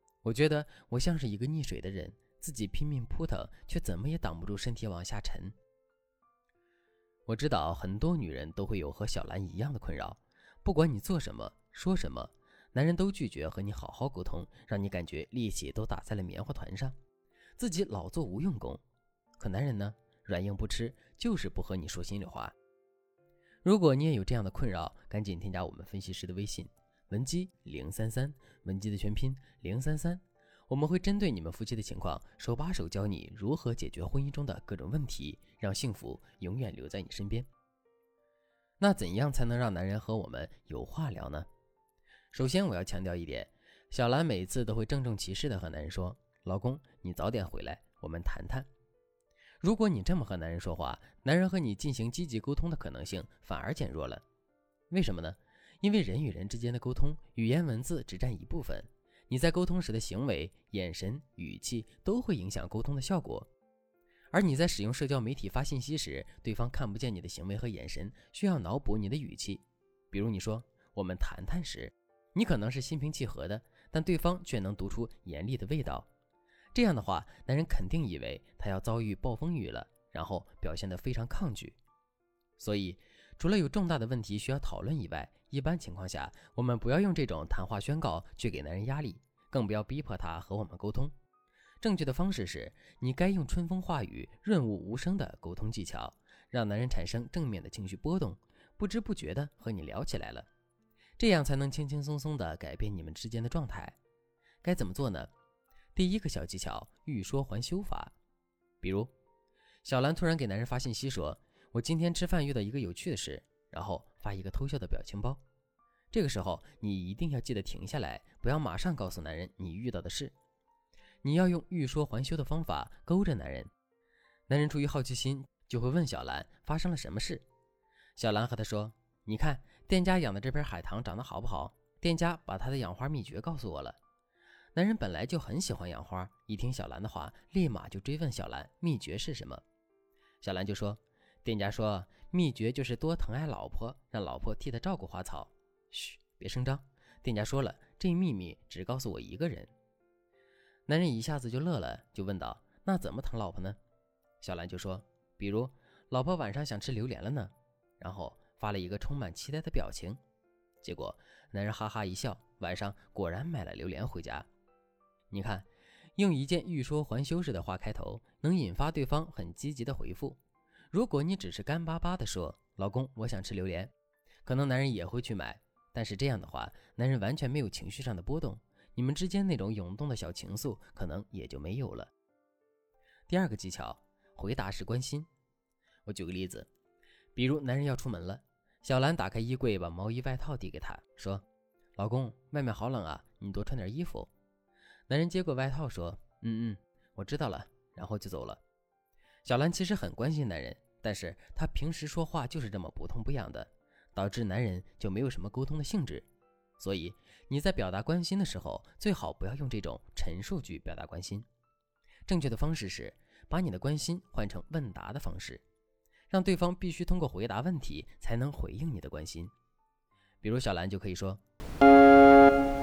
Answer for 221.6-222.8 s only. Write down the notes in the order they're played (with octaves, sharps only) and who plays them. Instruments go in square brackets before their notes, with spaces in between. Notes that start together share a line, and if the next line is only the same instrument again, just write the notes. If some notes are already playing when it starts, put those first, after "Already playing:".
[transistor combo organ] C#4 G#4 F5